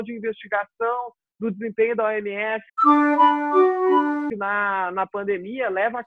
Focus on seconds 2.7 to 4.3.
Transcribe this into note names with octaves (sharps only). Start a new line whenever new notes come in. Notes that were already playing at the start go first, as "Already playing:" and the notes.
E6
D4 D6
D4 B5
F#4 D6
D4 B5